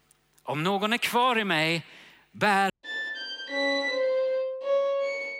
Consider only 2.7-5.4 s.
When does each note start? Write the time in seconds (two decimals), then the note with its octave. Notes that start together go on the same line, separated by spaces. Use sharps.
2.85 A6
3.17 G6
3.50 C#4 B6
3.90 C5
4.63 C#5
5.01 C#7